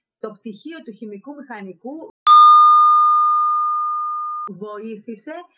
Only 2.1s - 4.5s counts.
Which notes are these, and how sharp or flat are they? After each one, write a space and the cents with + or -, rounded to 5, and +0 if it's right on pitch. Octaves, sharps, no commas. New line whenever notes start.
D#6 -40